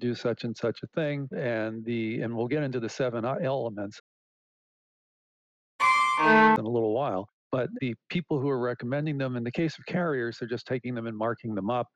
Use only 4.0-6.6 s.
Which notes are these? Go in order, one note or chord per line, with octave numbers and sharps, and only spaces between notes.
C6 D6
D#3 A3